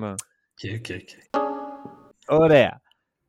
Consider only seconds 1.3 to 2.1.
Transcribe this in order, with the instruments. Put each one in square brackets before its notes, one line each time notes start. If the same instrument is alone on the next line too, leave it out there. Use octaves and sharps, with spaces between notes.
[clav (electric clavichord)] C#4 D4 G#4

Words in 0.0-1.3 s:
Ναι. Και, και, και.